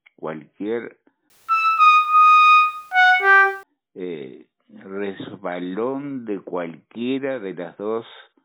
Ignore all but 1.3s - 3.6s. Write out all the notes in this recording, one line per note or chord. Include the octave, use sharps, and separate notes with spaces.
E6
D#6
D#6
F#5
G4